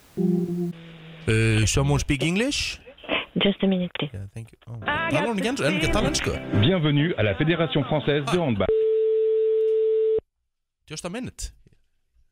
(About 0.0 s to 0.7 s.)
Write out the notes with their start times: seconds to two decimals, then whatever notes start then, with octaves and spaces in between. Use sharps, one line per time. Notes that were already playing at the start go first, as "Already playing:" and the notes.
0.17 F3 G3
0.48 F3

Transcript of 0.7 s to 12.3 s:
Uh, someone speak English? just a minute, please. Yeah, thank you. Oh. Ensku? Bienvenue à la Fédération française de handball. Just a minute.